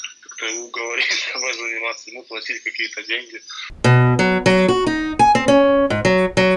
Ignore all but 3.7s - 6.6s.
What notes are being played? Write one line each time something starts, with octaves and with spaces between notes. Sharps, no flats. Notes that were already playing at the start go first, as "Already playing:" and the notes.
B2
F#3
F#3
F#4
D#4
G#5
C4
C#4
G#2
F#3
F#3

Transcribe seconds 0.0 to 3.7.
как-то уговорить с тобой заниматься, ему платить какие-то деньги.